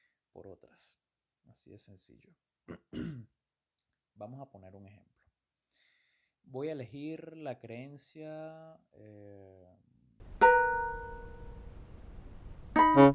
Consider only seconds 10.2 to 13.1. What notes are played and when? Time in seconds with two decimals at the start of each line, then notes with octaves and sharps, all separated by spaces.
10.41 A#4 B4 A#5
12.76 D#4 B5
12.96 C#3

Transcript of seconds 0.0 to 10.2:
por otras. Así de sencillo. Vamos a poner un ejemplo. Voy a elegir la creencia, eh,